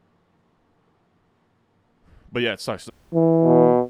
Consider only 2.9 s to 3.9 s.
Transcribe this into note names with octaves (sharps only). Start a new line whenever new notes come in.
E3
B2